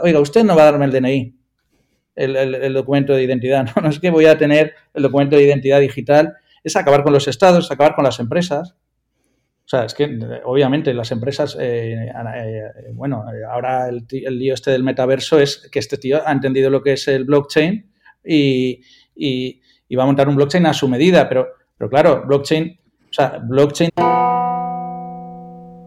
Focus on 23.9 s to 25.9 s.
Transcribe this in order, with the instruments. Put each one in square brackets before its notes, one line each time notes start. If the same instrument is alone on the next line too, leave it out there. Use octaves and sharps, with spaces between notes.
[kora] F3 B3